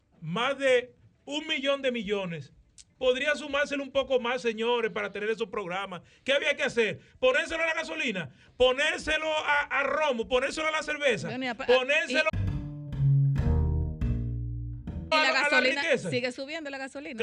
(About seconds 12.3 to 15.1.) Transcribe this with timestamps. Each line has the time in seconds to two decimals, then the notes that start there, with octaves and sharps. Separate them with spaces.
12.33 G1
12.47 D3
12.92 C#3
13.36 E1 D#2
14.01 A#1
14.87 E2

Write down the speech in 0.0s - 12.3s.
más de un millón de millones. Podría sumárselo un poco más, señores, para tener esos programas. ¿Qué había que hacer? Ponérselo a la gasolina, ponérselo a, a romo, ponérselo a la cerveza, Bueno, a- ponérselo